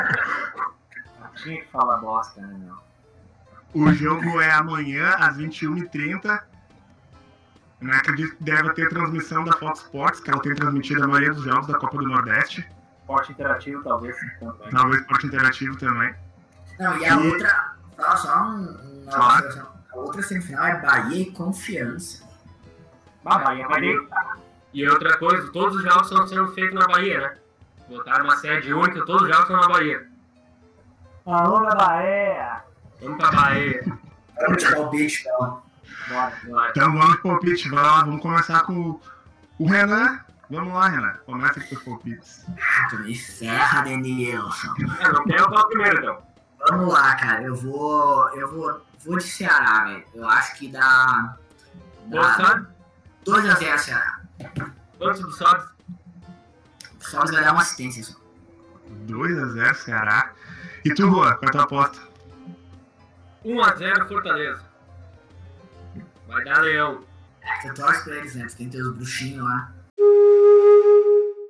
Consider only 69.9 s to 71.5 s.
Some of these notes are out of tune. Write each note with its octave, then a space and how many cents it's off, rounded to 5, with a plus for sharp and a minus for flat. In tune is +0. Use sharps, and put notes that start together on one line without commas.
G#4 -20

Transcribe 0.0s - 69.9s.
Tinha que falar bosta, né, meu? O jogo é amanhã, às 21h30. Né, acredito que deve ter transmissão da Fox Sports, que ela tem transmitido a maioria dos jogos da Copa do Nordeste. Esporte interativo, talvez, também. Talvez Esporte Interativo também. Não, e a outra, só, só um, um- uma Claro. A outra semifinal é Bahia e Confiança. Bah, Bahia vai nem- E outra coisa, todos os jogos estão sendo feitos na Bahia, né? Botaram uma sede única, todos os jogos estão na Bahia. Alô, na Bahia! Vamos pra Bahia. Vamos de palpite, então. Bora, bora. Então vamos pro palpite, vai lá, vamos começar com o- o Renan. Vamos lá, Renan. Começa com os palpites. Ah, tu me ferra, Denilson. É, eu falar primeiro, então. Vamos lá, cara. Eu vou. Eu vou. Vou de Ceará, velho. Eu acho que dá. Quanto dá sabe? 2x0 Ceará. Quantos do Sobs? O Sobs vai dar uma assistência só. 2x0 Ceará. E tu, Rua, qual é a tua aposta? 1x0 Fortaleza. Vai dar leão. É, tu torce pra eles, né? Tem teus bruxinhos lá.